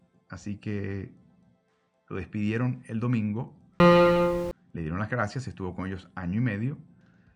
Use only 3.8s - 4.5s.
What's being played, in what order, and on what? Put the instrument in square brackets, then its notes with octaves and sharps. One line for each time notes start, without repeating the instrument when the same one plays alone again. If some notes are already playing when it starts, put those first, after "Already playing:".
Already playing: [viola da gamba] F3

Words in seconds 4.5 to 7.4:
le dieron las gracias, estuvo con ellos año y medio.